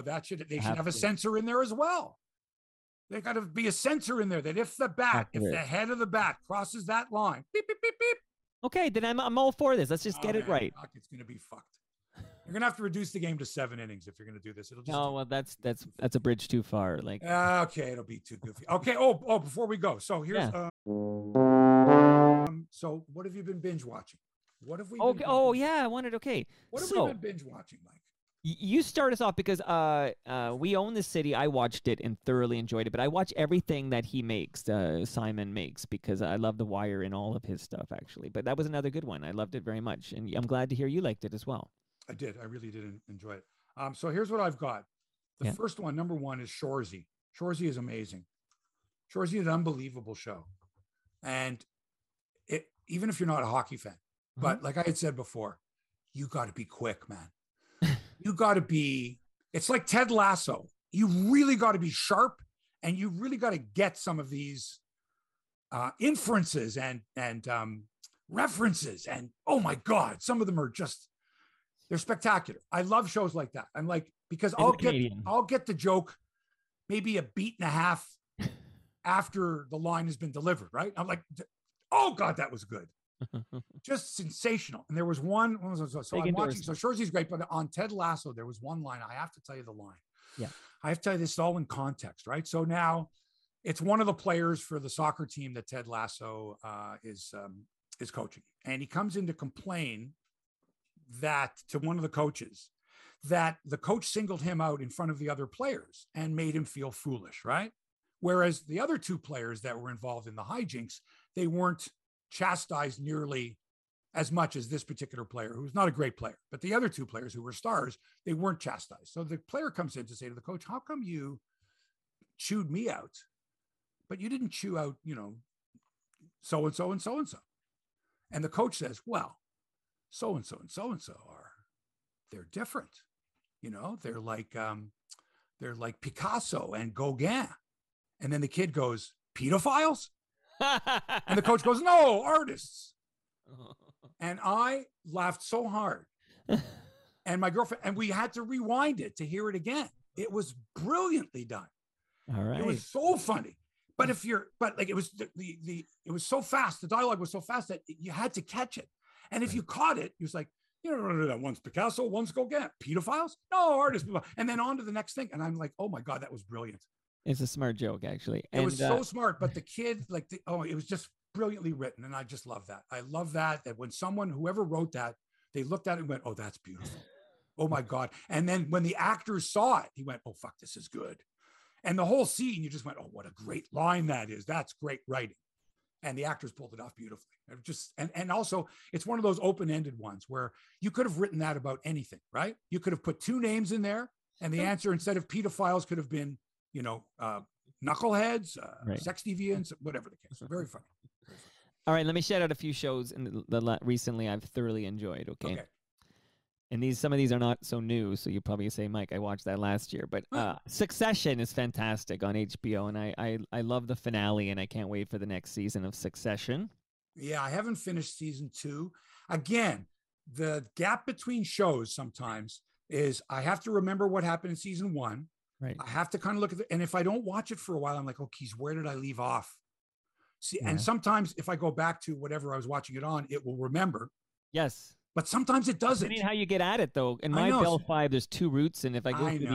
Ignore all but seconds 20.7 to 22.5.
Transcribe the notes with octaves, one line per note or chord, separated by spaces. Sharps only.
G#2
C3
D3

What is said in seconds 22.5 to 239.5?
um. So what have you been binge watching? What have we? Okay. oh yeah, I wanted. Okay. What have so, we been binge watching, Mike? You start us off because uh, uh, we own the city. I watched it and thoroughly enjoyed it. But I watch everything that he makes, uh, Simon makes, because I love The Wire and all of his stuff, actually. But that was another good one. I loved it very much, and I'm glad to hear you liked it as well. I did. I really did enjoy it. Um, so here's what I've got. The yeah. first one, number one, is Shoresy. Shoresy is amazing. Shoresy is an unbelievable show, and it even if you're not a hockey fan, but mm-hmm. like I had said before, you got to be quick, man. You got to be, it's like Ted Lasso. You really got to be sharp and you really got to get some of these uh, inferences and, and um, references. And oh my God, some of them are just, they're spectacular. I love shows like that. I'm like, because I'll get, I'll get the joke maybe a beat and a half after the line has been delivered, right? I'm like, oh God, that was good. Just sensational. And there was one, so, so I'm watching. So Shoresy's great, but on Ted Lasso, there was one line. I have to tell you the line. Yeah. I have to tell you this is all in context, right? So now it's one of the players for the soccer team that Ted Lasso uh, is um, is coaching, and he comes in to complain that to one of the coaches that the coach singled him out in front of the other players and made him feel foolish, right? Whereas the other two players that were involved in the hijinks, they weren't chastised nearly as much as this particular player, who's not a great player. But the other two players who were stars, they weren't chastised. So the player comes in to say to the coach, How come you chewed me out, but you didn't chew out, you know, so and so and so and so? And the coach says, Well, so and so and so and so are, they're different. You know, they're like, um, they're like Picasso and Gauguin. And then the kid goes, pedophiles? And the coach goes, No, artists. And I laughed so hard. And my girlfriend, and we had to rewind it to hear it again. It was brilliantly done. All right. It was so funny. But if you're, but like it was the, the, the it was so fast. The dialogue was so fast that you had to catch it. And if you caught it, it was like, you know, that one's Picasso, one's Gauguin, pedophiles, no artists, and then on to the next thing. And I'm like, oh my god, that was brilliant. It's a smart joke, actually. It and, was so uh, smart, but the kid, like, the, oh, it was just brilliantly written, and I just love that. I love that that when someone, whoever wrote that, they looked at it and went, "Oh, that's beautiful." oh my god! And then when the actors saw it, he went, "Oh fuck, this is good." And the whole scene, you just went, "Oh, what a great line that is! That's great writing." And the actors pulled it off beautifully. It just and and also, it's one of those open-ended ones where you could have written that about anything, right? You could have put two names in there, and the answer instead of pedophiles could have been you know, uh, knuckleheads, uh, right. sex deviants, whatever the case. Very funny. Very funny. All right, let me shout out a few shows in the, the recently I've thoroughly enjoyed. Okay? okay. And these some of these are not so new, so you probably say, Mike, I watched that last year. But uh, Succession is fantastic on HBO, and I, I I love the finale, and I can't wait for the next season of Succession. Yeah, I haven't finished season two. Again, the gap between shows sometimes is I have to remember what happened in season one. Right. I have to kind of look at it. And if I don't watch it for a while, I'm like, oh, geez, where did I leave off? See, yeah. and sometimes if I go back to whatever I was watching it on, it will remember. Yes. but sometimes it doesn't. I mean, how you get at it though. In my know. Bell Fibe, there's two routes, and if I go I through know.